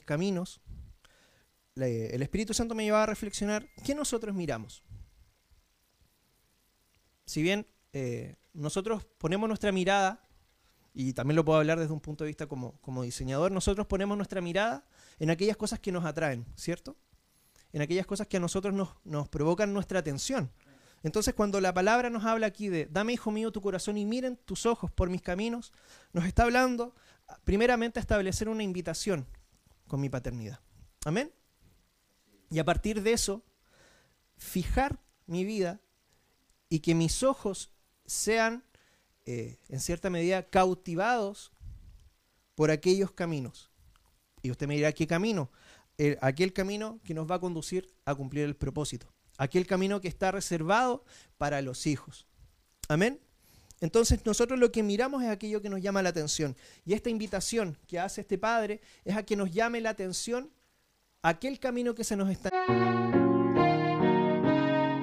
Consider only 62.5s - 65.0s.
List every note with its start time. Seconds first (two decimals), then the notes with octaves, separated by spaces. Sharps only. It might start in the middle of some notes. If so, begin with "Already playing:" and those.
Already playing: F#4
62.68 A#2
63.13 F#3 C#4 F4
63.56 D#3 F4
64.00 F#3 A#3 D#4
64.43 C#3 D#4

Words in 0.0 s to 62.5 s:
caminos, el Espíritu Santo me lleva a reflexionar, ¿qué nosotros miramos? Si bien eh, nosotros ponemos nuestra mirada y también lo puedo hablar desde un punto de vista como, como diseñador, nosotros ponemos nuestra mirada en aquellas cosas que nos atraen, ¿cierto? En aquellas cosas que a nosotros nos, provocan nuestra atención. Entonces cuando la palabra nos habla aquí de, dame hijo mío tu corazón y miren tus ojos por mis caminos, nos está hablando primeramente a establecer una invitación con mi paternidad. Amén. Y a partir de eso, fijar mi vida y que mis ojos sean, eh, en cierta medida, cautivados por aquellos caminos. Y usted me dirá, ¿qué camino? Aquel camino que nos va a conducir a cumplir el propósito. Aquel camino que está reservado para los hijos. Amén. Entonces nosotros lo que miramos es aquello que nos llama la atención. Y esta invitación que hace este Padre es a que nos llame la atención aquel camino que se nos está